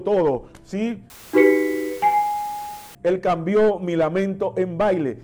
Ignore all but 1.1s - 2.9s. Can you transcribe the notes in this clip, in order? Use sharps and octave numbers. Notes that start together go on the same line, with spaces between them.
D#4 F#4 G4 B4 B6 C#7
G#5 C7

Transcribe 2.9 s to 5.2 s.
Él cambió mi lamento en baile.